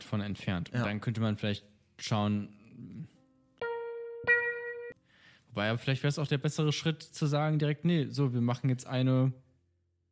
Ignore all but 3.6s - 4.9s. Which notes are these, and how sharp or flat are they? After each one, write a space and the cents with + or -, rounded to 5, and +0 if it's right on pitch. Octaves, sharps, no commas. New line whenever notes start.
A#4 +5
A#4 +40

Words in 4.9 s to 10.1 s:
wobei ja, vielleicht wäre es auch der bessere Schritt zu sagen direkt, nee, so, wir machen jetzt eine.